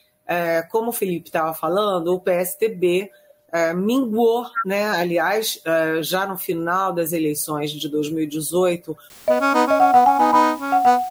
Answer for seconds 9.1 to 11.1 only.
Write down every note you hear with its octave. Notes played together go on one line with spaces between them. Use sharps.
B3 D#5
C#4
B3 D#4
C#4 D#5
C#4 F#5
B3 F#5
C#4 G#5
B3 D#4 G#5
B3 D#4 B5
C#4
F#5
B3 F#5